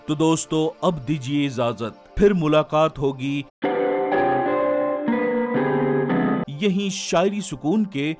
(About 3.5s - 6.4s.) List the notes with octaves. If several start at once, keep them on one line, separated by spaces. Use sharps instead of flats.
D4 G4 B4 C5 F#5
C3 F4 G4 G#4 C#5 G5
D4 C5
A#3 B4
D3 B3 C4 G4 G#4
D3 F3 G#3 A3 B3 C4